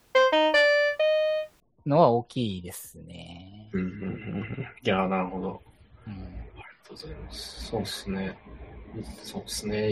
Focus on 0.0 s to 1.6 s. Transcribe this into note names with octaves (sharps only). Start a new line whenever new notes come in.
C5
D#4
D5
D#5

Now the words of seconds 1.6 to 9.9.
のは大きいですね。うんうんうん、いや、なるほど。うん、ありがとうございます。そうですね。そうですね。